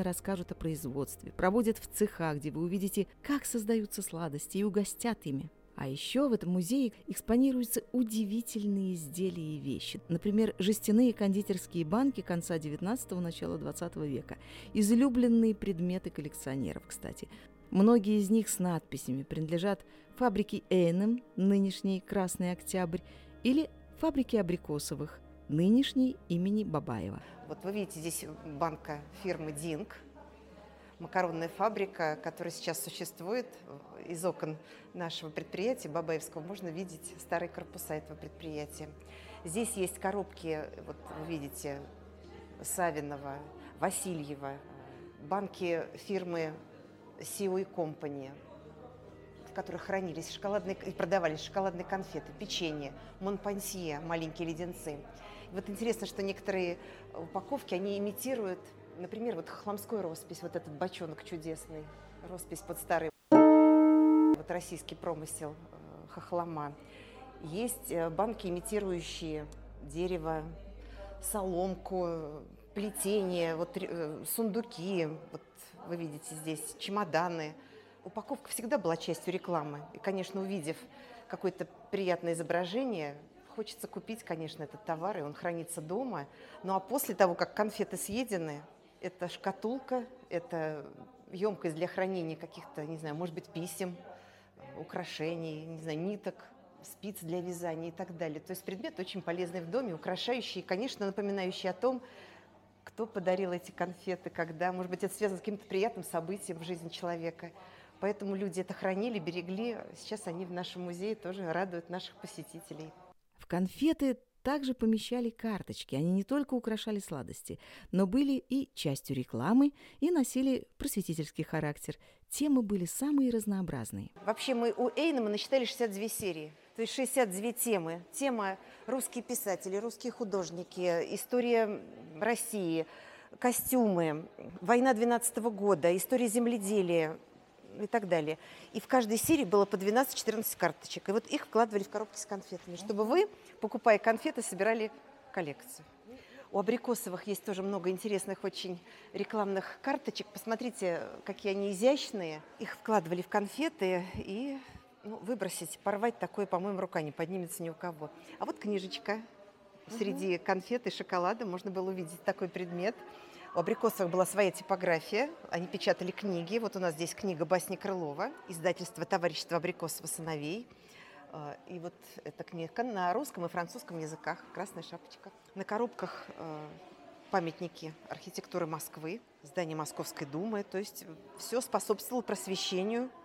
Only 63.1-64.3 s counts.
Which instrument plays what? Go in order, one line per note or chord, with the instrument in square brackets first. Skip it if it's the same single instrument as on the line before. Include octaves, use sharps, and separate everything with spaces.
[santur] D#4 A4